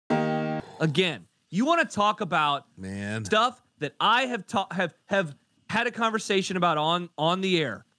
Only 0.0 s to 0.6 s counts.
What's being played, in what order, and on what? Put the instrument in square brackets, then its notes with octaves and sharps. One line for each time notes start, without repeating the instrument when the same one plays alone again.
[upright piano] D#3 A#3 D#4 G4